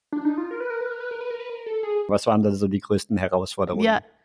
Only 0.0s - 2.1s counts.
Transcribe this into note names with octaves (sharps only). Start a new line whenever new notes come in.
D4
D#4
F4
A#4
B4
A#4
B4
A#4
B4
A#4
B4
A#4
B4
A#4
A4
G#4